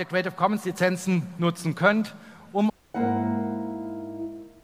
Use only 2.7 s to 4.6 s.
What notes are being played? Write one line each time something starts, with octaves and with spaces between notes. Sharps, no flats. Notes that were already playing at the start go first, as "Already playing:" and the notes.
G#2 A#3 E4 F#5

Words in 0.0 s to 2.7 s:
ihr Creative Commons Lizenzen nutzen könnt, um